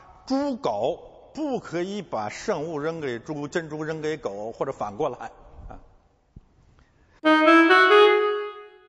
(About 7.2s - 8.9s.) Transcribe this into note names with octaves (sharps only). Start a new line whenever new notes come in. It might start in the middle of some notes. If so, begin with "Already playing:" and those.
D#4
E4
F#4
G#4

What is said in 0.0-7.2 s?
猪狗不可以把圣物扔给猪，珍珠扔给狗，或者反过来啊。